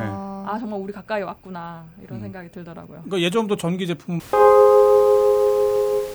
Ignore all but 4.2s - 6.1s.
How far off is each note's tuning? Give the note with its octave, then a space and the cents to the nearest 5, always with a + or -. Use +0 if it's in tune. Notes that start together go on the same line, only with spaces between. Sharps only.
G#4 +0 C5 +0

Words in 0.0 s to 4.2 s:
아 정말 우리 가까이 왔구나 이런 음. 생각이 들더라고요. 그러니까 예전부터 전기 제품은